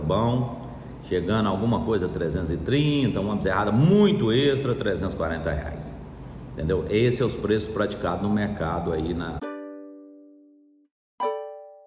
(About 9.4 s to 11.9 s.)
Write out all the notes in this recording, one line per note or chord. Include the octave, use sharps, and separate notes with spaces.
D4 G4 B4 D5
A4 D5 G5 B5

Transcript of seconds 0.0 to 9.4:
bom, chegando a alguma coisa 330, uma bezerrada muito extra, 340 reais. Entendeu? Esses são os preços praticados no mercado aí na,